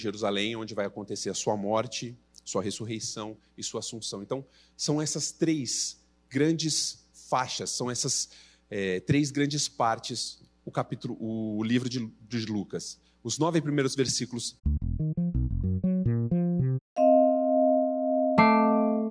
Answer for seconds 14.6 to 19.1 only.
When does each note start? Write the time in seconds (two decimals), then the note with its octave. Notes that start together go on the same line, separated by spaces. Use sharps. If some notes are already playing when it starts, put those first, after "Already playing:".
14.66 D2
14.82 E1
14.99 D#3
15.17 F3
15.34 B1
15.50 F1
15.63 F#2
15.84 F#3
16.05 A#2
16.31 F3
16.59 C3
16.96 C4 D#5 F5
18.38 A3 D6 C7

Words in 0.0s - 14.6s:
Jerusalém, onde vai acontecer a sua morte, sua ressurreição e sua assunção. Então, são essas três grandes faixas, são essas é, três grandes partes o capítulo, o livro de, de Lucas. Os nove primeiros versículos,